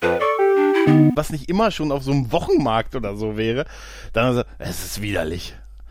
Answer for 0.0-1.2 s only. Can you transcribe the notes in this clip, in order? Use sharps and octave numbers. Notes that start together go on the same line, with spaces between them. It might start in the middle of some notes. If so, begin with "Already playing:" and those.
F2 B4
A4 D5 C#6
G4
D4
E4
D3 B3 D#4